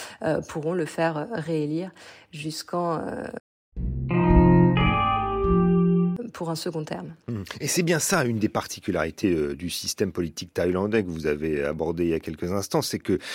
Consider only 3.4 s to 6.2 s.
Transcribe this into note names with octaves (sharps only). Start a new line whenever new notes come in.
C2 A#2
F3 D#4
C3
G#1 A3 G#4 D5 G5
G4
F3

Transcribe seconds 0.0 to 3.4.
euh, pourront le faire réélire jusqu'en euh,